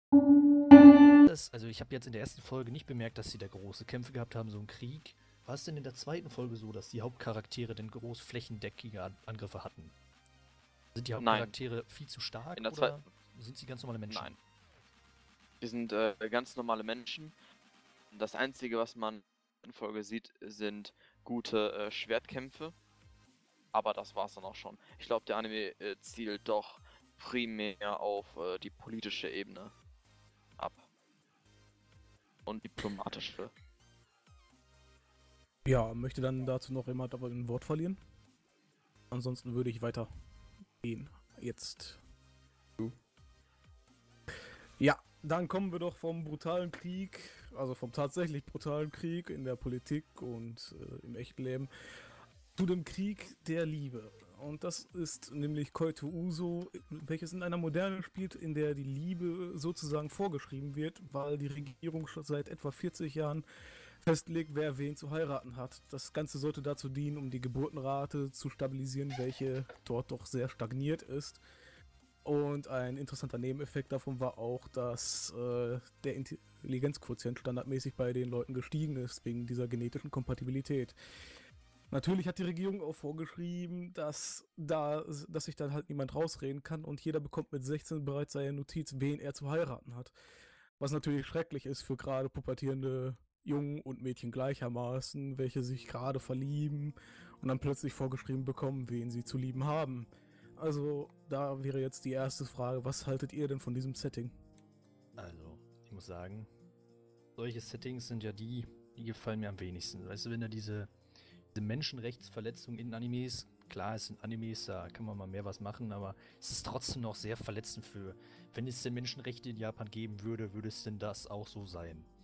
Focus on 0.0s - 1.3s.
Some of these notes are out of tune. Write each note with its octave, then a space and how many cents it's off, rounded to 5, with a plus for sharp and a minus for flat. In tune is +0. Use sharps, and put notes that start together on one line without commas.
D4 -30
D4 -20